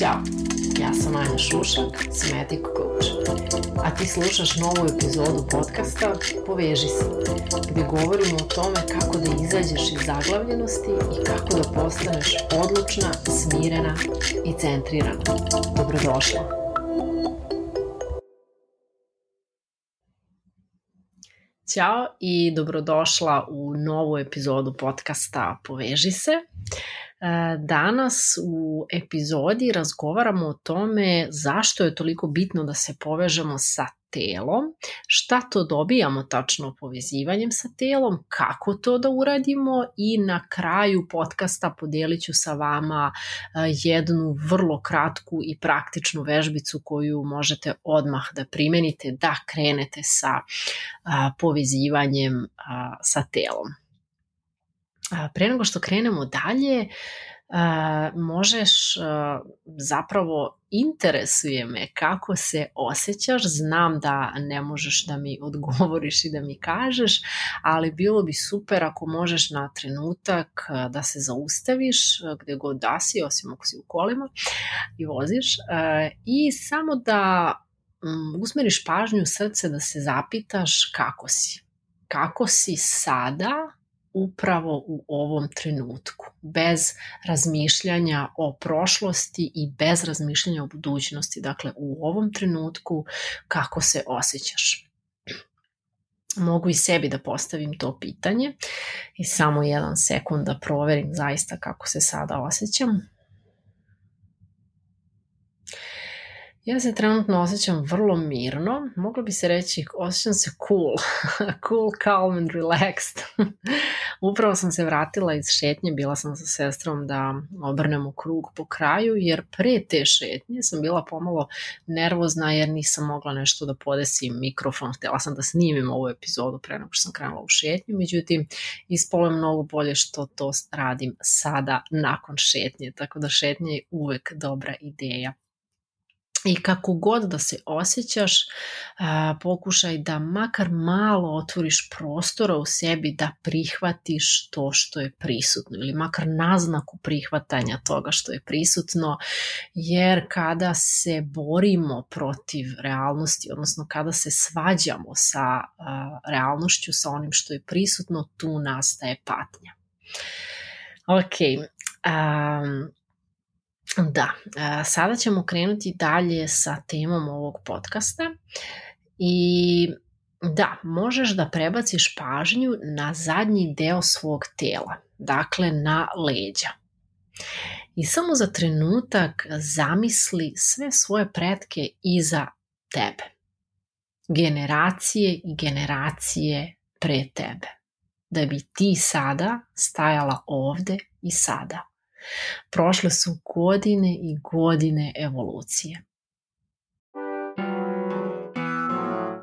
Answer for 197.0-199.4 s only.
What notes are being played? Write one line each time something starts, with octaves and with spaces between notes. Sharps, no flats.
D4 G4 B4
F#3 G3 F4 B4
E2
E3 B3
A2 F3 F#3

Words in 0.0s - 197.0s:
Ćao, ja sam Anja Šušak, Somatic Coach. A ti slušaš novu epizodu podcasta Poveži se, gdje govorimo o tome kako da izađeš iz zaglavljenosti i kako da postaneš odlučna, smirena i centrirana. Dobrodošla! Ćao i dobrodošla u novu epizodu podcasta Poveži se. E, danas u epizodi razgovaramo o tome zašto je toliko bitno da se povežemo sa telom, šta to dobijamo tačno povezivanjem sa telom, kako to da uradimo i na kraju podcasta podelit ću sa vama e, jednu vrlo kratku i praktičnu vežbicu koju možete odmah da primenite da krenete sa povezivanjem sa telom. Pre nego što krenemo dalje, možeš zapravo interesuje me kako se osjećaš, znam da ne možeš da mi odgovoriš i da mi kažeš, ali bilo bi super ako možeš na trenutak da se zaustaviš gde god da si, osim ako si u kolima i voziš. I samo da usmeriš pažnju srce da se zapitaš kako si. Kako si sada upravo u ovom trenutku, bez razmišljanja o prošlosti i bez razmišljanja o budućnosti. Dakle, u ovom trenutku kako se osjećaš. Mogu i sebi da postavim to pitanje i samo jedan sekund da proverim zaista kako se sada osjećam. Ja se trenutno osjećam vrlo mirno, moglo bi se reći osjećam se cool, cool, calm and relaxed. Upravo sam se vratila iz šetnje, bila sam sa sestrom da obrnemo krug po kraju, jer pre te šetnje sam bila pomalo nervozna jer nisam mogla nešto da podesim mikrofon, htjela sam da snimim ovu epizodu pre nego što sam krenula u šetnju, međutim ispolo je mnogo bolje što to radim sada nakon šetnje, tako da šetnje je uvek dobra ideja i kako god da se osjećaš, pokušaj da makar malo otvoriš prostora u sebi da prihvatiš to što je prisutno ili makar naznaku prihvatanja toga što je prisutno, jer kada se borimo protiv realnosti, odnosno kada se svađamo sa realnošću, sa onim što je prisutno, tu nastaje patnja. Ok, um, Da, sada ćemo krenuti dalje sa temom ovog podcasta i da, možeš da prebaciš pažnju na zadnji deo svog tela, dakle na leđa. I samo za trenutak zamisli sve svoje pretke iza tebe. Generacije i generacije pre tebe. Da bi ti sada stajala ovde i sada. Prošle su godine i godine evolucije.